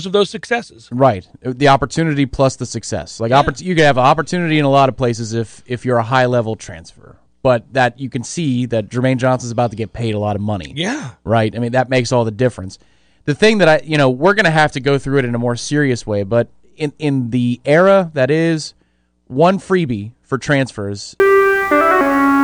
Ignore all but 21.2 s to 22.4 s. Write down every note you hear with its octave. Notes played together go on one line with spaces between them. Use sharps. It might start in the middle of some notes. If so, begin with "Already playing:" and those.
Already playing: G4
D4
E4
F#4
C#4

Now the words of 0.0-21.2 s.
of those successes. Right, the opportunity plus the success. Like yeah. oppor- you can have opportunity in a lot of places if if you're a high level transfer, but that you can see that Jermaine Johnson's about to get paid a lot of money. Yeah, right. I mean that makes all the difference. The thing that I you know we're going to have to go through it in a more serious way, but in in the era that is one freebie for transfers